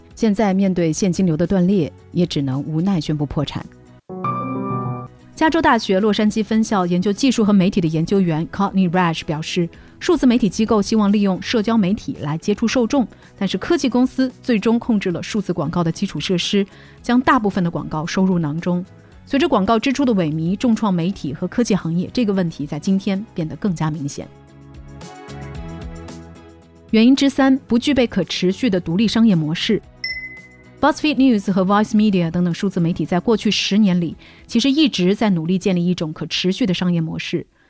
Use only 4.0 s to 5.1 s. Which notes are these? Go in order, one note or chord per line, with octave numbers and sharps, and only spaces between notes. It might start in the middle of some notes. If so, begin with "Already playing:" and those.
F#3
B2 D6
C4
G3
B2
B2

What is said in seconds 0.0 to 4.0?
现在面对现金流的断裂，也只能无奈宣布破产。